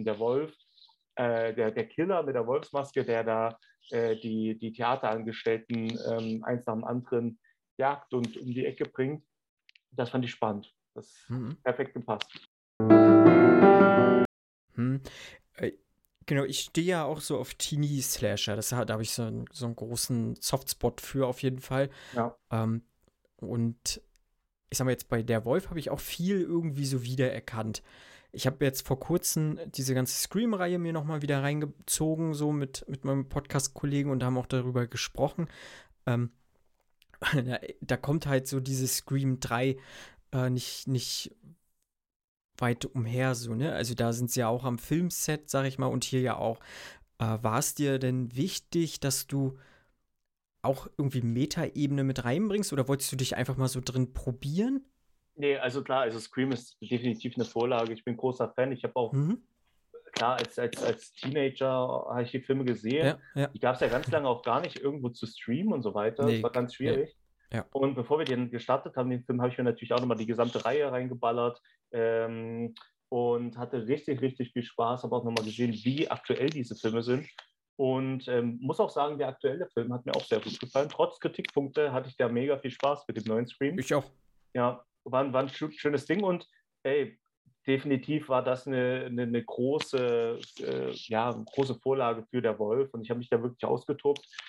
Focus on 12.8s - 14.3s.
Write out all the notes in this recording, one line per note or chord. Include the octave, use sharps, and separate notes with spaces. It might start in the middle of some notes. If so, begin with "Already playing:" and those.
Already playing: A2
G3 E4
G3
B2 F3 F4
B2
G3 G4
G3
B2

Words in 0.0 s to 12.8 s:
Der Wolf äh, der, der Killer mit der Wolfsmaske, der da äh, die, die Theaterangestellten ähm, eins nach dem anderen jagt und um die Ecke bringt. Das fand ich spannend. Das Mhm. perfekt gepasst.